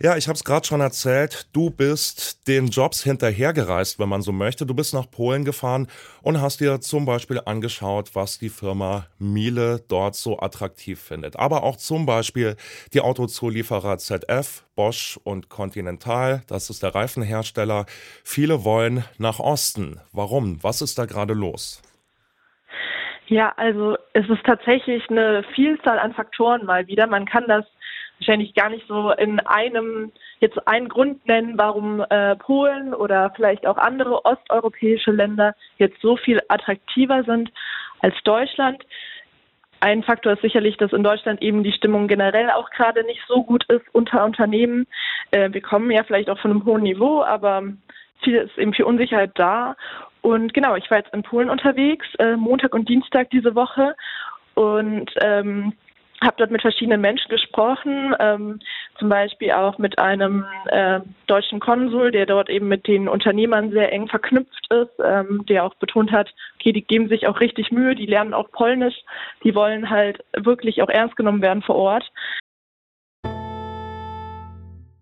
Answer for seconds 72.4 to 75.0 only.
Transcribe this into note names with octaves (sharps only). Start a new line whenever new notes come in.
F2 B2 A3 A4